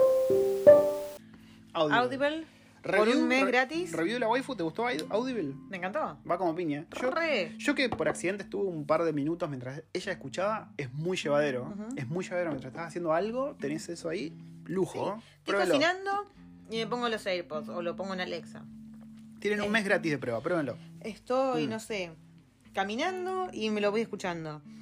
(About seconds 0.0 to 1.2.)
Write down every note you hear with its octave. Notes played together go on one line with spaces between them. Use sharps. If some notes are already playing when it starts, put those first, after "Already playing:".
Already playing: C5
G4
D5